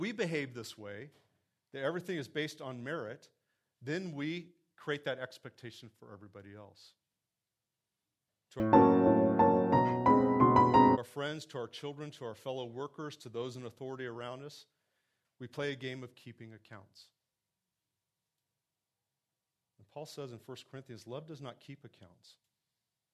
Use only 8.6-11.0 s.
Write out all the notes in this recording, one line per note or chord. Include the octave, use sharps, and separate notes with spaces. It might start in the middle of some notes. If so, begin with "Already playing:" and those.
Already playing: A2
F#3 A#3 C#4 A5
A2
F#3 A#3 C#4 A5
B2 A#5
G#3 C4 B5
B2 C6
B5
G#3 C4 A#5